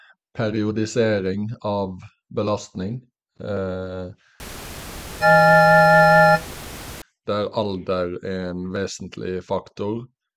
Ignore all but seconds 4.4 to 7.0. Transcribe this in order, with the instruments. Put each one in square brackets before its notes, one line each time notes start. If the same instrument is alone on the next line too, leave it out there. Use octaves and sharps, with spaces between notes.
[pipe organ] E3 D#5 G#5 F6 A6